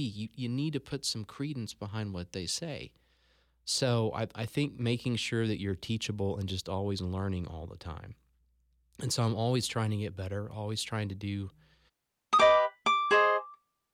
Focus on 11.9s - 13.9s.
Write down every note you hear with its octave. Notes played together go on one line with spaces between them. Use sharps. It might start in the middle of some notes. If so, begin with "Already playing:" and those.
D#6
G4 B4 D#5 D6
D6
G#4 C5 D#5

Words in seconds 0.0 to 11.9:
You, you need to put some credence behind what they say. So I, I think making sure that you're teachable and just always learning all the time. And so I'm always trying to get better, always trying to do